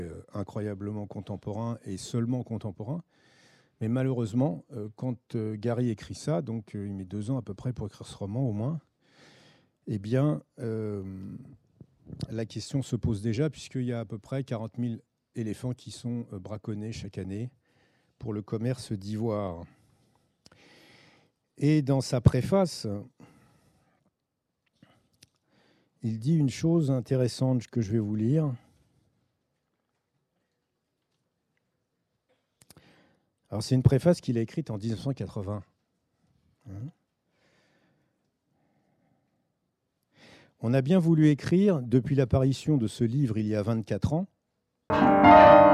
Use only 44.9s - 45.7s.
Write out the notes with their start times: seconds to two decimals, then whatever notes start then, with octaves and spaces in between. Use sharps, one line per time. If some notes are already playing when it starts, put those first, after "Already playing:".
Already playing: D2 G2 D#5
45.02 G3
45.23 G2 F5
45.31 D#5
45.40 D5
45.45 D#3 D#5